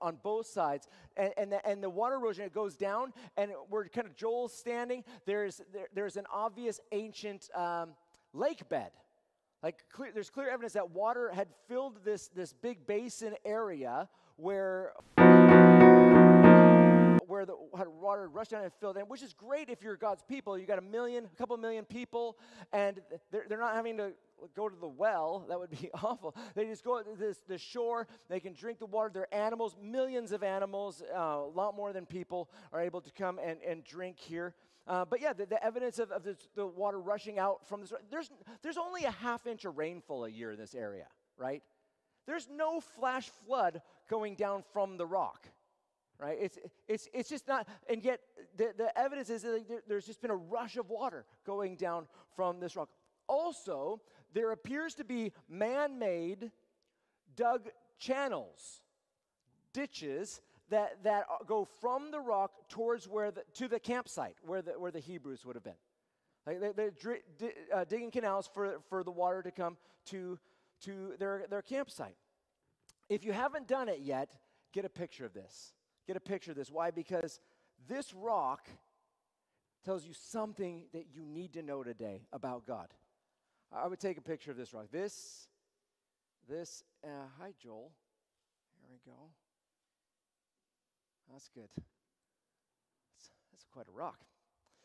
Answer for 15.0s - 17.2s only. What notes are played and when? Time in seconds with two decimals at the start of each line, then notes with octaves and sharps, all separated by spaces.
15.18 F3 B3 D#4 F#4
15.49 F3 B3 D#4 F#4
15.80 F3 B3 D#4 F#4
16.11 F3 B3 D#4 F#4
16.43 F3 A#3 D#4